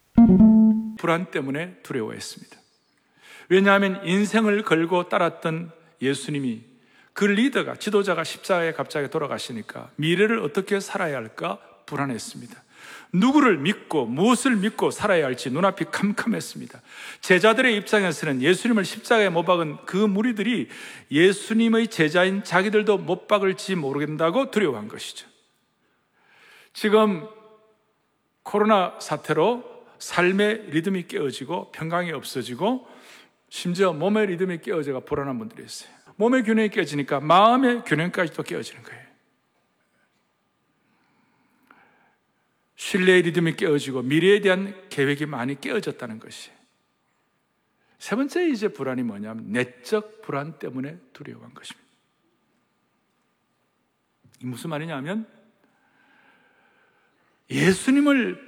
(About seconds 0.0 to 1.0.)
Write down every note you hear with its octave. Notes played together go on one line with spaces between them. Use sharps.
A#3
F#3
A3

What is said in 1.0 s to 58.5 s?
불안 때문에 두려워했습니다. 왜냐하면 인생을 걸고 따랐던 예수님이 그 리더가, 지도자가 십자가에 갑자기 돌아가시니까 미래를 어떻게 살아야 할까 불안했습니다. 누구를 믿고 무엇을 믿고 살아야 할지 눈앞이 캄캄했습니다. 제자들의 입장에서는 예수님을 십자가에 못 박은 그 무리들이 예수님의 제자인 자기들도 못 박을지 모르겠다고 두려워한 것이죠. 지금 코로나 사태로 삶의 리듬이 깨어지고 평강이 없어지고 심지어 몸의 리듬이 깨어져가 불안한 분들이 있어요. 몸의 균형이 깨지니까 마음의 균형까지도 깨어지는 거예요. 신뢰의 리듬이 깨어지고 미래에 대한 계획이 많이 깨어졌다는 것이. 세 번째 이제 불안이 뭐냐면 내적 불안 때문에 두려워한 것입니다. 이 무슨 말이냐면 예수님을